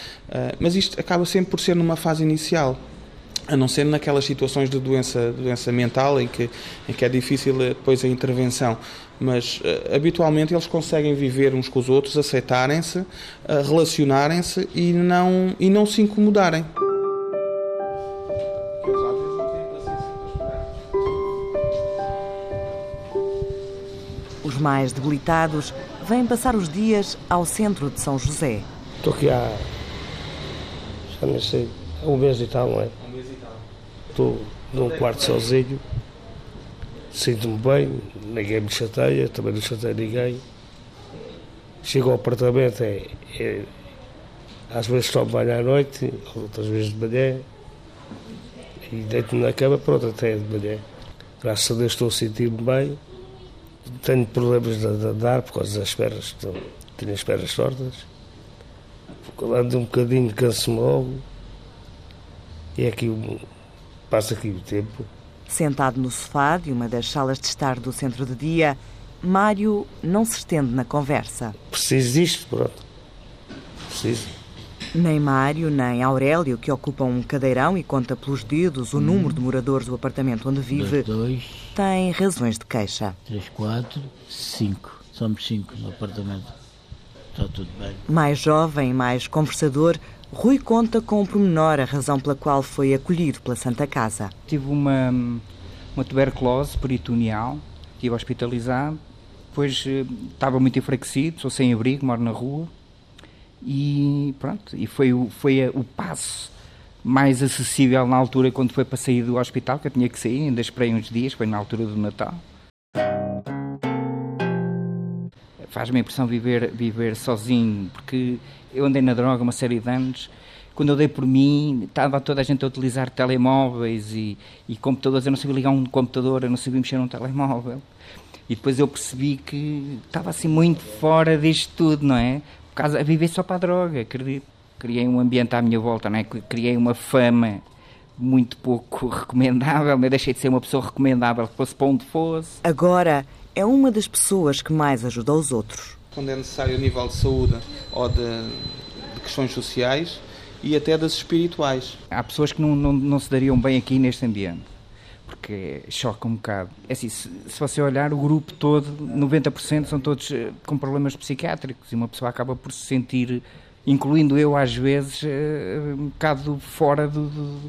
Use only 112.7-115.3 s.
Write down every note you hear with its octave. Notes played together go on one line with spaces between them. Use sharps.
C2 G2 D#4 G4 D#5 F#5
C#2 A2 C#3
C3 A#3 A4
B2 F3 G4 G#5